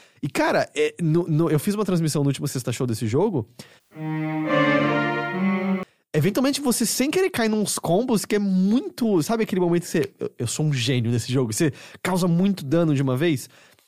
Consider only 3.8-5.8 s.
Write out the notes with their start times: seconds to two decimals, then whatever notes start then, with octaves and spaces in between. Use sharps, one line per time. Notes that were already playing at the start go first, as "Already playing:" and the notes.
3.94 D#3
4.46 D3 A3 C#4 C5 D5
4.84 F4 A#4
5.31 F#3 G3